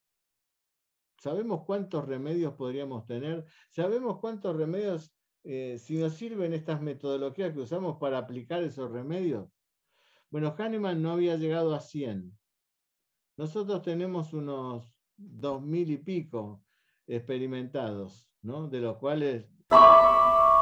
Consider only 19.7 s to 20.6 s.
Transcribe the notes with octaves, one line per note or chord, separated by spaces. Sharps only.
E5 B5 C#6 D6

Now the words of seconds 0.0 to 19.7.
¿Sabemos cuántos remedios podríamos tener? ¿Sabemos cuántos remedios, eh, si nos sirven estas metodologías que usamos para aplicar esos remedios? Bueno, Hahnemann no había llegado a 100. Nosotros tenemos unos dos mil y pico experimentados, ¿no? de los cuales